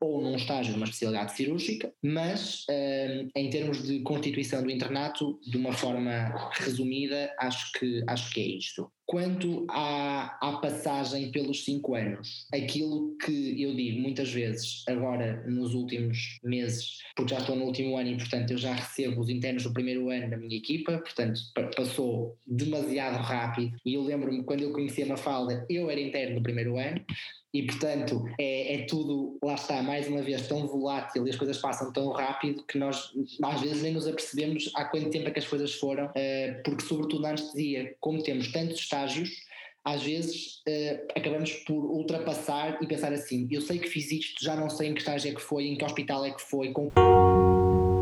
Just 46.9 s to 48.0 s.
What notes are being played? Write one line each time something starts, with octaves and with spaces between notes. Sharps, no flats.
F#2 F#4 A#4
F#2
F#2
F#2
F#2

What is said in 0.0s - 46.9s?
ou num estágio de uma especialidade cirúrgica, mas um, em termos de constituição do internato, de uma forma resumida, acho que, acho que é isto. Quanto à, à passagem pelos cinco anos, aquilo que eu digo muitas vezes, agora nos últimos meses, porque já estou no último ano e, portanto, eu já recebo os internos do primeiro ano da minha equipa, portanto, passou demasiado rápido. E eu lembro-me quando eu conheci a Mafalda, eu era interno do primeiro ano, e portanto é, é, tudo, lá está, mais uma vez, tão volátil e as coisas passam tão rápido que nós às vezes nem nos apercebemos há quanto tempo é que as coisas foram, uh, porque sobretudo na anestesia, como temos tantos estágios, às vezes uh, acabamos por ultrapassar e pensar assim: eu sei que fiz isto, já não sei em que estágio é que foi, em que hospital é que foi, com